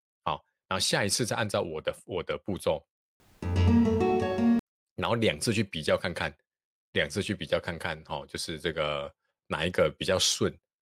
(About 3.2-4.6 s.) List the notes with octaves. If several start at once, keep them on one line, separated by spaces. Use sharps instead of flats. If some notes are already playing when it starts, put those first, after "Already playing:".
F2
F2
A#3
A3
F#4
C#5
A#3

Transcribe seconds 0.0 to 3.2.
好，然后下一次再按照我的我的步骤，